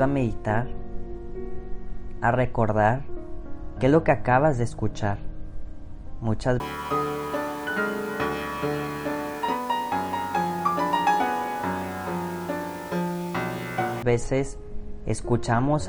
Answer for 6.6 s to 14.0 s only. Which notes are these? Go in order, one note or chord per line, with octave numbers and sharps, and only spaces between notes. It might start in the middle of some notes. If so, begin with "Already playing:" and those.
Already playing: D2 B5
D3 D#6
D4
F#6
G#3 F6
D2
D3
D4
A#5
B3 B5
A#5
F#2 G#5
A#5
F3 G#5
D6
D4 B5
A#5
G#5
B3 F#5
F#2
F3
D4
F3
B1
A#2 F#5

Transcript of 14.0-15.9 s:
veces escuchamos